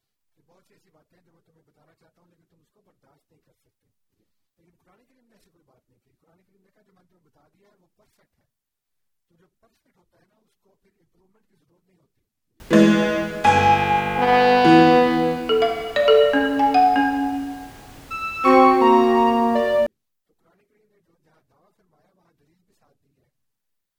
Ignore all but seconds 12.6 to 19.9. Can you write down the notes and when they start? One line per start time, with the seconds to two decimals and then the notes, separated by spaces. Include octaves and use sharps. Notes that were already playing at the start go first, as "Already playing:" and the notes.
12.71 E3 G#3
13.44 G1 G#5
14.19 B3
14.65 E3
15.49 A4
15.62 F5
15.96 D5
16.08 A4
16.33 C#4
16.59 G#5
16.74 F#5
16.96 C#4
18.10 E6
18.45 C4 F#4 C#6
18.81 A#3 A#5
19.55 D5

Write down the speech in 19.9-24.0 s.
تو قرآن کریم نے جو جہاں دعویٰ فرمایا وہاں دلیل بھی ساتھ دی ہے